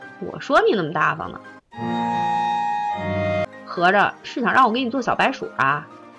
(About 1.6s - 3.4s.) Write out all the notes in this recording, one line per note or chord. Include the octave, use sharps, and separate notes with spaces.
A#2 F3 A#3 G#5 A#5
G2 D#3 F#3 D#5 F5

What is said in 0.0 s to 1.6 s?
我说你那么大方呢，